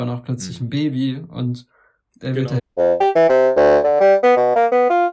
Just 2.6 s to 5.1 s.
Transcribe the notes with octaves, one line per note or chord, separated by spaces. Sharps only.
F2
G4
E3
C3
D2
D3
G3
B3
B2
A#3
B3
F4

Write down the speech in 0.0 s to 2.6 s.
er auch noch plötzlich mhm. ein Baby und er wird genau.